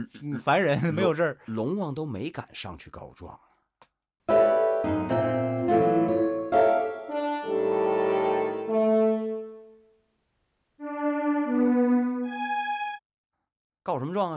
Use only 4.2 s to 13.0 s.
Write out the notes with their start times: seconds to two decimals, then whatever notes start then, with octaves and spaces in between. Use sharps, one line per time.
4.29 G4 A4 B4 C#5 D5 E5
4.84 F#2 D#4
5.09 A#2 C4 E5 G5
5.68 E3 F#3 A3 F4
6.08 C#5
6.52 G4 A4 A#4 C#5 E5 F5
7.09 D4
7.45 A2 D#3 G3 G4 A4
8.67 A3
10.78 D4
11.44 B3
12.22 G#5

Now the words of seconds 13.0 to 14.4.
告什么状啊？